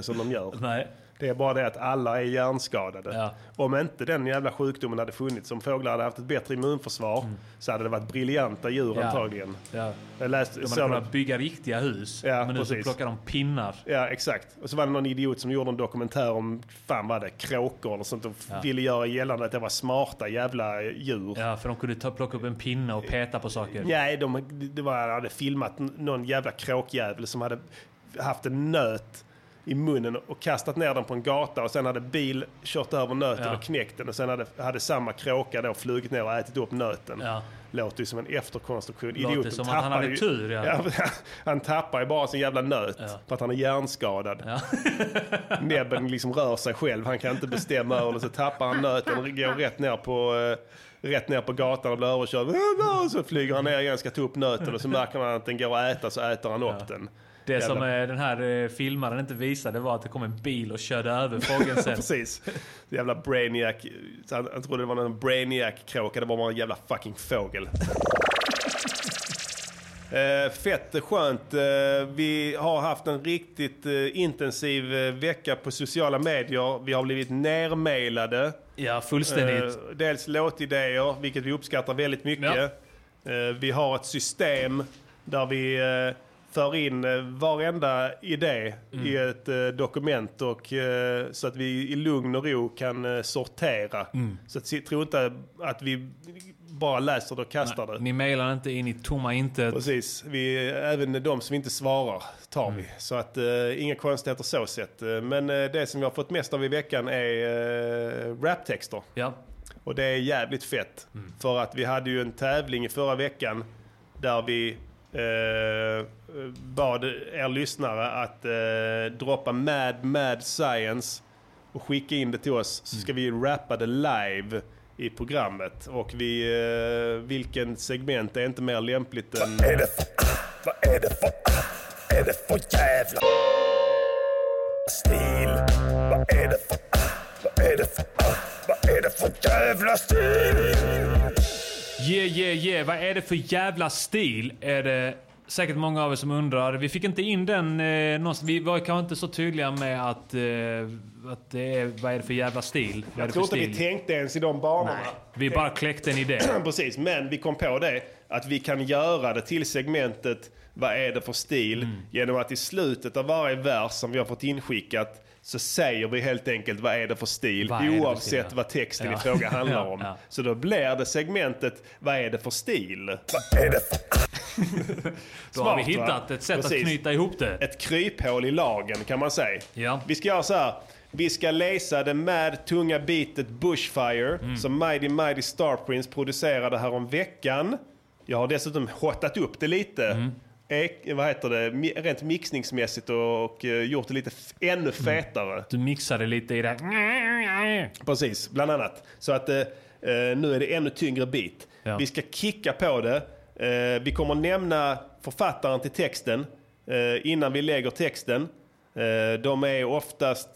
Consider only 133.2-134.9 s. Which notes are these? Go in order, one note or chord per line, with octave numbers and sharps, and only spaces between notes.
A#4 C5 C#5 D#5 A#5